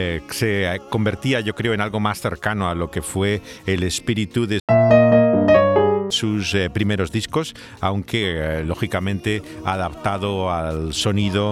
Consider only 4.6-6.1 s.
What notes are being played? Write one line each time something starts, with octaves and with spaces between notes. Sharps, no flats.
A#2 E5
A#3 D#5
A#3 D#5
G2
D#5
G2 C#5
G3 G#4